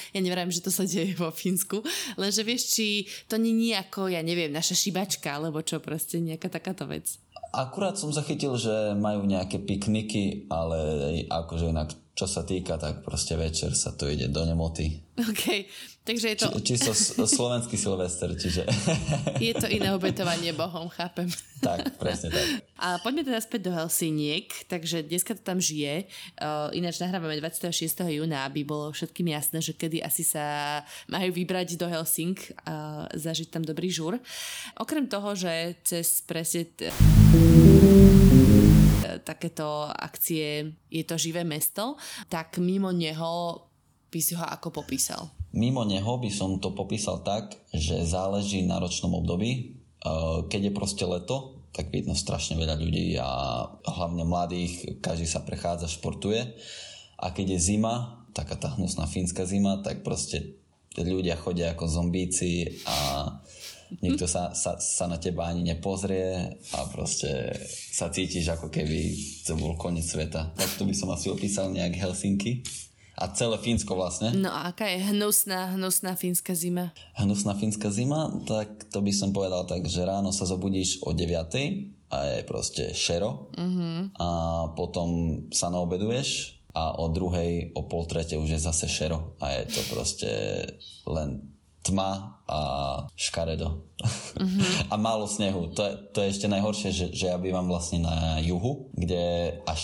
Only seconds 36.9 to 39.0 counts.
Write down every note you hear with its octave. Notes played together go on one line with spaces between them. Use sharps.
G#1
G#1
E3
D#2
G3
G3
F#1
F#1
C3
G#2
G#1